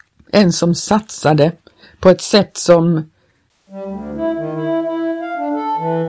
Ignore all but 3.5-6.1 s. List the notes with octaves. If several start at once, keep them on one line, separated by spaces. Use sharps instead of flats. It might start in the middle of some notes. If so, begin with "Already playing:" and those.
G3
D2
E4
D#3
E4
E4
F5
D4
A4
E3